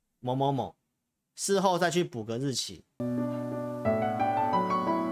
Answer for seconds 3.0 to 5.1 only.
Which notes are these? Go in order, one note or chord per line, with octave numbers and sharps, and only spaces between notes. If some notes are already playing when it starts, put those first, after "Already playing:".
Already playing: B2 D5
D4
D4
A2 E5
F#5
D4 G5
A5
F#3 B5
C#6
E4 B5